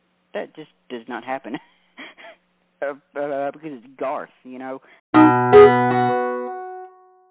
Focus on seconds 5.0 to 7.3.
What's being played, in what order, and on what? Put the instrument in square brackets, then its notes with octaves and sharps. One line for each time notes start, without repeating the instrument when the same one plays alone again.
[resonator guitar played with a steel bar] B2 [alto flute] D#4
[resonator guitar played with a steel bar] B3 [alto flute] G#4
[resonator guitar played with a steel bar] F#4